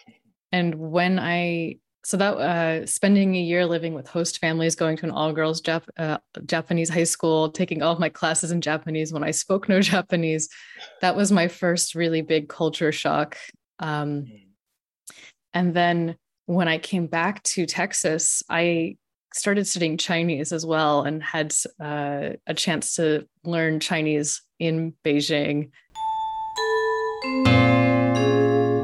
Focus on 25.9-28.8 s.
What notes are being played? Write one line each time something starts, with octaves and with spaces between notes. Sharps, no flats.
A5
A4 G#5 B5
C4 C5
A#2
C#4 G#4 F5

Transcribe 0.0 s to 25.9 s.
And when I, so that uh, spending a year living with host families, going to an all girls Jap- uh, Japanese high school, taking all of my classes in Japanese when I spoke no Japanese, that was my first really big culture shock. Um, mm-hmm. and then when I came back to Texas, I started studying Chinese as well and had uh, a chance to learn Chinese in Beijing.